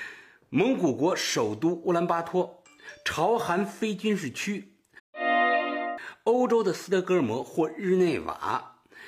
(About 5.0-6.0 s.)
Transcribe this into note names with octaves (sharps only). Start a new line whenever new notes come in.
B3 D4 F4 D#5 F5